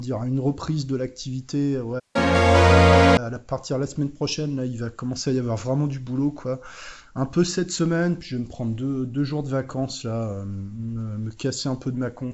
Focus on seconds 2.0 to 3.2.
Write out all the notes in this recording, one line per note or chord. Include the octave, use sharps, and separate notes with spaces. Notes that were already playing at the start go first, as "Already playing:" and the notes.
F2 F3 A#3 C#4 A#4 C#5
C#5 F5
B4 D#5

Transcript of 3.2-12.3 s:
à la partir de la semaine prochaine, là, il va commencer à y avoir vraiment du boulot, quoi. Un peu cette semaine, puis je vais me prendre deux, deux jours de vacances là, euh, me, casser un peu de ma con,